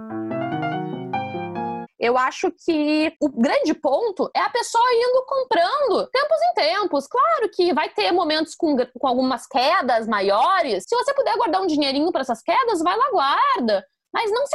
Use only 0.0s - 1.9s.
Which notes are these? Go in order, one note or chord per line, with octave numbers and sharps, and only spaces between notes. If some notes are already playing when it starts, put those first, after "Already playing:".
Already playing: A3
A2
C3 E5
F5
D#3 F#5
F5
F#3 F#5
C3
G#2 G5
F3
A#3 G#5